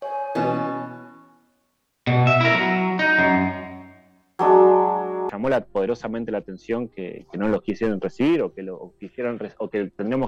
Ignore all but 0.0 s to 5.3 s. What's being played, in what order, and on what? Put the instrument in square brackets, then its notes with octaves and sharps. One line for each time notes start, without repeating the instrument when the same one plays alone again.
[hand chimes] C#5 [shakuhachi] G#5
[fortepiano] B2 E3 [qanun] C#4 A5
[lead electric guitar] B2
E5
E4 A#4
F#3
D#4
F#2
[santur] F#3 G#3 D4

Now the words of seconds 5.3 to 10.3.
llamó la, poderosamente la atención que, no lo quisieran recibir o que lo quisieran o que tendríamos